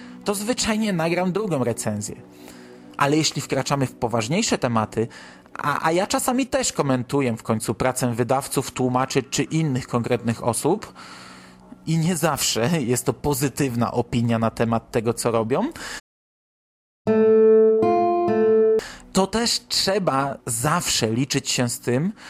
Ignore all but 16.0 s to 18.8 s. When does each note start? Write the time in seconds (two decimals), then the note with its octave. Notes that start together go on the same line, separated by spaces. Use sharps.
17.07 A3
17.82 F4
18.28 A3